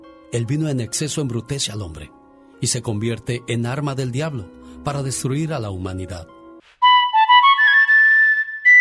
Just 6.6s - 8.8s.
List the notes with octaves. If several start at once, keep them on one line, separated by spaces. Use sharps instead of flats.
B5
A5
B5
C#6
A6
G#6
A6
A6
B6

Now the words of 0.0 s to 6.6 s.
El vino en exceso embrutece al hombre y se convierte en arma del diablo para destruir a la humanidad.